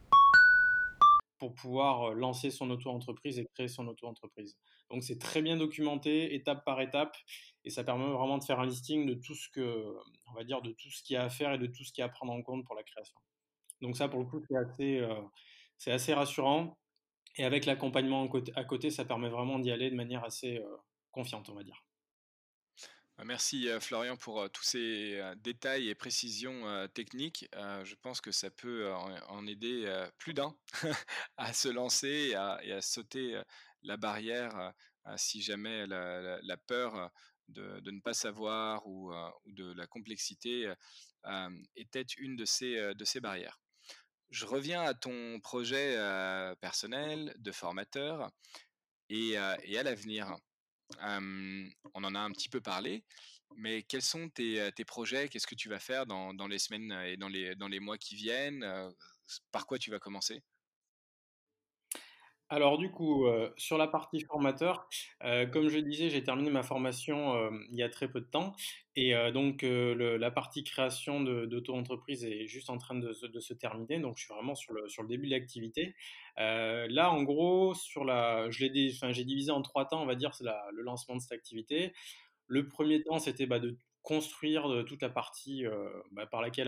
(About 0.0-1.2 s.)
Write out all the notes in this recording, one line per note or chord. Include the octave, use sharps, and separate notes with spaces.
C#6
F#6
D6